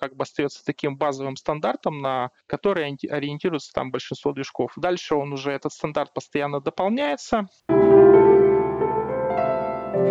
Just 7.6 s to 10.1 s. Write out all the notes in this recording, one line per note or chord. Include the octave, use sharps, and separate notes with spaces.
D2 C3 G3 E4
G4
F4
A4
G4
A4
C5
F5
E5
C3 F3 D5